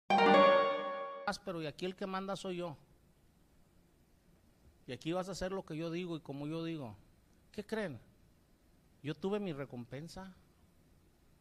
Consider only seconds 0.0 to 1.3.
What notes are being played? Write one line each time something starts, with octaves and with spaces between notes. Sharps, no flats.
G5
A#4
D4
C#5